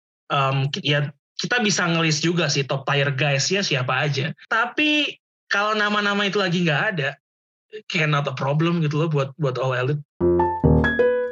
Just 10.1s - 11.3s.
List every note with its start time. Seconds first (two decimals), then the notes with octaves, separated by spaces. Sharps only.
10.21 F2
10.39 A5
10.64 D#1
10.84 G#6
10.99 B4